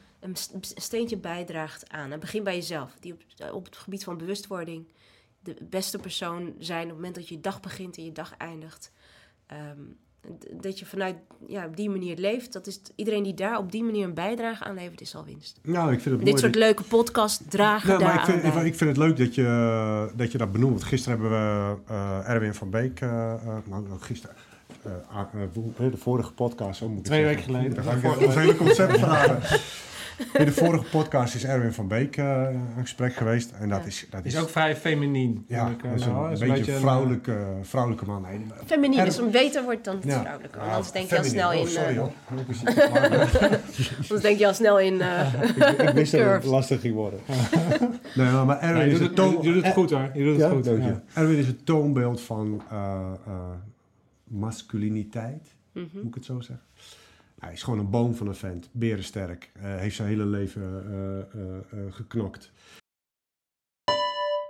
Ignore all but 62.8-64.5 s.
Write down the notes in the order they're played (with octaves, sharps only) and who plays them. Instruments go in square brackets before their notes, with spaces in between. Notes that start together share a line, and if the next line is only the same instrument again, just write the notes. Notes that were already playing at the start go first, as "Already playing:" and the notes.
[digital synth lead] D5 [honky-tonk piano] B5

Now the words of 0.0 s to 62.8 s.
een st- een steentje bijdraagt aan. En begin bij jezelf. Die op, op het gebied van bewustwording de beste persoon zijn op het moment dat je je dag begint en je dag eindigt. Ehm, dat je vanuit ja, op die manier leeft. Dat is iedereen die daar op die manier een bijdrage aan levert, is al winst. Nou, ik vind het Dit mooi. soort leuke podcasts dragen daar maar ik vind, ik vind het leuk dat je dat, je dat benoemt. Want gisteren hebben we eh, Erwin van Beek... eh, eh, nou, gisteren... de vorige podcast, zo moet ik Twee weken geleden. Ik ons hele concept verraden. In de vorige podcast is Erwin van Beek eh een gesprek geweest. En dat Ja. is, dat Het is ook vrij feminien. ja, ik, eh, dat is een, nou, een is beetje een, een vrouwelijke, vrouwelijke man. Nee, Feminien, Er- dus een beter wordt dan het Ja. vrouwelijke. Want Ja, anders denk je al snel in... Oh, sorry eh, hoor. Anders denk je al snel in... eh, Ik wist dat het lastig ging worden. Nee, maar Nee, Erwin je, is doet het toon... je doet het goed hoor. Je doet het Ja, goed. je. ja. Erwin is het toonbeeld van eh, eh, masculiniteit, mhm. moet ik het zo zeggen. Hij is gewoon een boom van een vent, berensterk. Eh, heeft zijn hele leven eh, eh, geknokt.